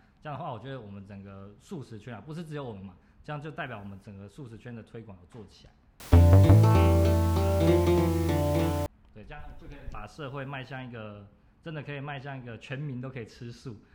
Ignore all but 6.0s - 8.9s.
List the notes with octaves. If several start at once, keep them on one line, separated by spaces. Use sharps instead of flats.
F2 D3
G2
E3
G2
A2
A3
F2 G3
A3
G3
E3
F3
F3
E2
F2 E3
D3
D3 E3